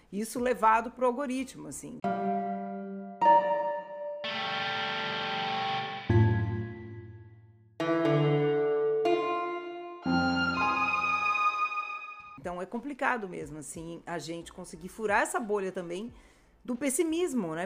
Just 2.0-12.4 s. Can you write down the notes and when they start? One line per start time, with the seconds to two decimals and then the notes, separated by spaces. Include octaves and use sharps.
2.04 G3 F5
3.21 D5 A#5
4.24 G3 A3
6.10 F#2 A2 F4 A5 G#6 B6
7.80 E3
8.05 D3
9.05 F4
10.05 F2 C4 F6
10.57 G#5 C6 D#6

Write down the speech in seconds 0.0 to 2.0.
Isso levado para o algoritmo, assim.